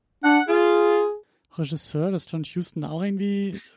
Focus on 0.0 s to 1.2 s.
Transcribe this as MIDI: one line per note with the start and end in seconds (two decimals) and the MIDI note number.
0.24 0.39 62
0.24 0.40 78
0.48 1.01 65
0.48 1.15 68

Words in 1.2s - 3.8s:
Regisseur, dass John Houston auch irgendwie